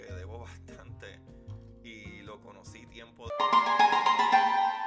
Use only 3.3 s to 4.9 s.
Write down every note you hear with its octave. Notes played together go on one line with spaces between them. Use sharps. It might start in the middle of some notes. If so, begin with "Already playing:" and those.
Already playing: D5
A#5 C6
A#5 C6
G#5 A#5
G#5 A#5
A#5 C6
A#5 C6
A5 B5
G5 A5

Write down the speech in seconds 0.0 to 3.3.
debo bastante y lo conocí tiempo